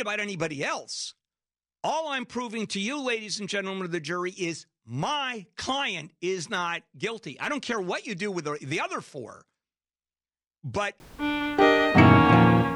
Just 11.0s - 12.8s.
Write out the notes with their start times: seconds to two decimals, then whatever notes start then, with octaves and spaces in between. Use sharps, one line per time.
11.19 D4
11.58 D4 G4 A#4 D#5
11.95 E2 G2 B2 D#3 A#3 C#4 E4 C#7
12.29 A#2 F3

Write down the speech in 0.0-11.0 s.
about anybody else. All I'm proving to you, ladies and gentlemen of the jury, is my client is not guilty. I don't care what you do with the, the other four. But